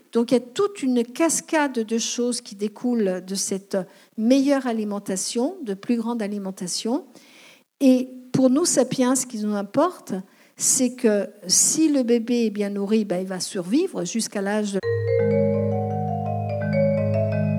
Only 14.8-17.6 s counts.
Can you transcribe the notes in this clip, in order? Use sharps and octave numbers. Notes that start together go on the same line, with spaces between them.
G#2 A#4
C5
D#3 G#3
C#5
G#2 D5
F#5
D#3 G#3 F#5
F5
G#2 D#5
D5
D#3 G#3
C#5
G#2 D#5
E5
D#3 G#3 D#5